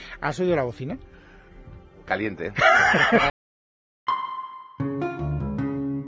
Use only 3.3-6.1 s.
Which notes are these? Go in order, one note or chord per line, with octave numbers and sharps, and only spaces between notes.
C6
C#3
F4
D2
C#2
C#3